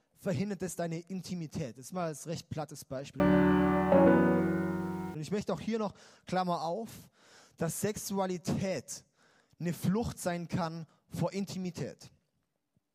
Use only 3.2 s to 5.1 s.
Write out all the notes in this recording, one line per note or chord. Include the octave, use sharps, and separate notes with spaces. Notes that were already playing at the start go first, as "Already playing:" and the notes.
Already playing: E2 D3 F#3 D4
F#2 E3 C#4
B3